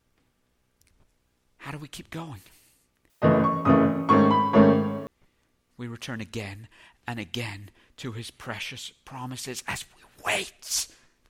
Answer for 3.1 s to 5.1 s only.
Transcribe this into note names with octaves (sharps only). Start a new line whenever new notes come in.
F#1 F#2 C#3 E3 A3 D#5
C#6
F#1 F#2 C#3 E3 A3 D#6
G#2 D#3 A3 C#4 C#6
B5
G#2 D#3 A3 C#4 C#5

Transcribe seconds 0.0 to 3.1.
How do we keep going?